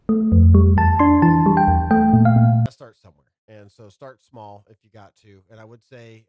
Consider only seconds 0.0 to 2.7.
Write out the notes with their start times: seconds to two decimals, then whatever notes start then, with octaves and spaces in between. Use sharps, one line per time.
0.09 A3
0.32 F2
0.55 G3
0.77 E2 A5
0.99 D4 C6
1.22 E3 A5
1.46 G3
1.57 G5
1.68 E2
1.91 A3 G5
2.13 A#2
2.25 F5
2.36 A#2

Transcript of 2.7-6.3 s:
to start somewhere and so start small if you got to and i would say